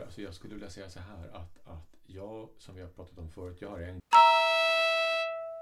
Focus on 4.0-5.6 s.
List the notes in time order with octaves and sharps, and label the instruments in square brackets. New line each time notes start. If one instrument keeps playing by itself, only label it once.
[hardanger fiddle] E5 [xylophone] A#5 E6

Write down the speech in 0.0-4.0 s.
alltså, jag skulle vilja säga så här att, att jag, som vi har pratat om förut, jag har en